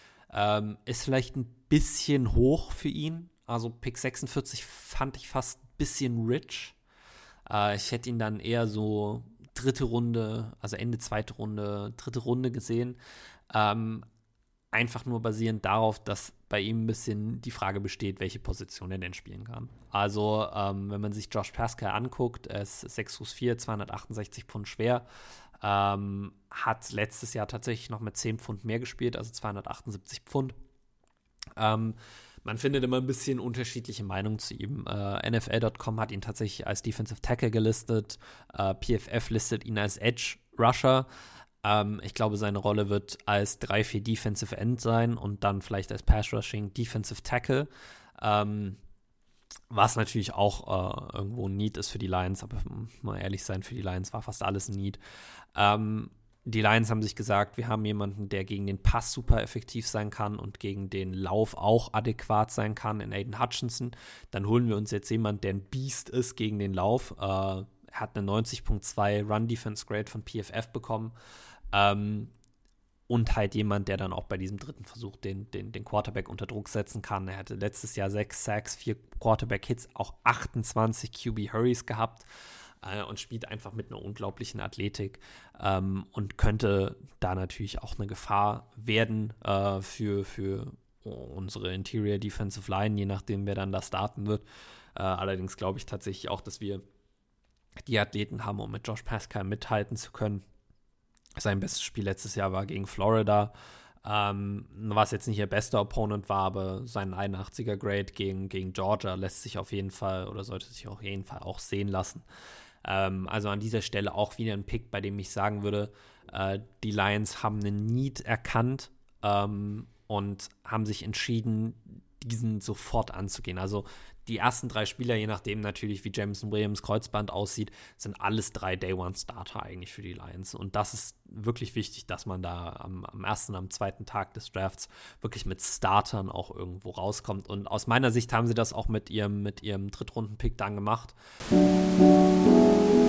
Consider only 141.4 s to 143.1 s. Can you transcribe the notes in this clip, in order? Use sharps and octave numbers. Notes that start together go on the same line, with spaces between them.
F#3 A3 D4 F#4
F#3 A3 D4 F#4
G#3 B3 E4 G#4
B3 E4 G#4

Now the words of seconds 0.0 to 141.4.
Ähm, ist vielleicht ein bisschen hoch für ihn. Also Pick 46 fand ich fast ein bisschen rich. Äh, ich hätte ihn dann eher so dritte Runde, also Ende zweite Runde, dritte Runde gesehen. Ähm, einfach nur basierend darauf, dass bei ihm ein bisschen die Frage besteht, welche Position er denn spielen kann. Also, ähm, wenn man sich Josh Pascal anguckt, er ist 6 Fuß 4, 268 Pfund schwer, Ähm, hat letztes Jahr tatsächlich noch mit 10 Pfund mehr gespielt, also 278 Pfund. Ähm, man findet immer ein bisschen unterschiedliche Meinungen zu ihm. Äh, NFL.com hat ihn tatsächlich als Defensive Tackle gelistet. Äh, PFF listet ihn als Edge Rusher. Ähm, ich glaube, seine Rolle wird als 3-4 Defensive End sein und dann vielleicht als Pass Rushing Defensive Tackle. Ähm, was natürlich auch äh, irgendwo ein Need ist für die Lions, aber mal ehrlich sein, für die Lions war fast alles ein Need. Ähm, die Lions haben sich gesagt, wir haben jemanden, der gegen den Pass super effektiv sein kann und gegen den Lauf auch adäquat sein kann in Aiden Hutchinson. Dann holen wir uns jetzt jemanden, der ein Beast ist gegen den Lauf. Äh, er hat eine 90.2 Run Defense Grade von PFF bekommen. Ähm, und halt jemand, der dann auch bei diesem dritten Versuch den, den, den Quarterback unter Druck setzen kann. Er hatte letztes Jahr sechs Sacks, vier Quarterback-Hits, auch 28 QB-Hurries gehabt äh, und spielt einfach mit einer unglaublichen Athletik ähm, und könnte da natürlich auch eine Gefahr werden äh, für, für unsere Interior Defensive Line, je nachdem, wer dann da starten wird. Äh, allerdings glaube ich tatsächlich auch, dass wir die Athleten haben, um mit Josh Pascal mithalten zu können. Sein bestes Spiel letztes Jahr war gegen Florida. Ähm, was jetzt nicht ihr bester Opponent war, aber sein 81er Grade gegen, gegen Georgia lässt sich auf jeden Fall oder sollte sich auf jeden Fall auch sehen lassen. Ähm, also an dieser Stelle auch wieder ein Pick, bei dem ich sagen würde, äh, die Lions haben einen Need erkannt ähm, und haben sich entschieden, diesen sofort anzugehen. Also die ersten drei Spieler, je nachdem natürlich, wie Jameson Williams Kreuzband aussieht, sind alles drei Day-One-Starter eigentlich für die Lions. Und das ist wirklich wichtig, dass man da am, am ersten, am zweiten Tag des Drafts wirklich mit Startern auch irgendwo rauskommt. Und aus meiner Sicht haben sie das auch mit ihrem, mit ihrem Drittrunden-Pick dann gemacht